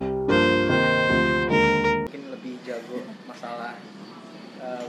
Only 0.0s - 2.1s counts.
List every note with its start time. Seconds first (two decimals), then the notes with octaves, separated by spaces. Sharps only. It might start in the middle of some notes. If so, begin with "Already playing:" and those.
Already playing: C2 C3 G3
0.28 G2 F3 A#3 D4 C5
0.69 C3 D#3 A#3 D#4 C5
1.09 D2 C3 F3
1.50 D#2 D3 G#3 A#4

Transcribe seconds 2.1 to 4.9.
mungkin lebih jago masalah eh,